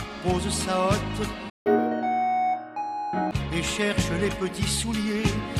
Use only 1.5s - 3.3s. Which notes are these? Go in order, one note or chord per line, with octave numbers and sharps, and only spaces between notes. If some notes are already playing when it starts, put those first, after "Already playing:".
A#2 A#3 D#4 F#4 G#4
A#4
D#5
F#5
G#5
F#3 D#4 F#4